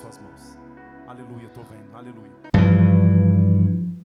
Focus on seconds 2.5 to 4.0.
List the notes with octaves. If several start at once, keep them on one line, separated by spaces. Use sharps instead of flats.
G2 E3 F3